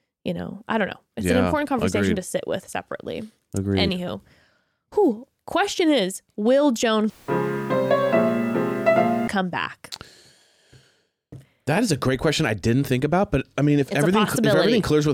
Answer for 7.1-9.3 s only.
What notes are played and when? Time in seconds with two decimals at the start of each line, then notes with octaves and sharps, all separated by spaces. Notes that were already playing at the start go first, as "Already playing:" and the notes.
7.28 C#3 F3 G#3
7.70 C3 G3 C5
7.91 C#5
8.12 A#2 F3 G#3 E5
8.54 C3 F3 G#3
8.86 E5
8.96 A#2 F3 G#3 F5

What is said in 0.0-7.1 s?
you know, I don't know. It's an important conversation agreed. to sit with separately. agreed Anywho, who question is, will Joan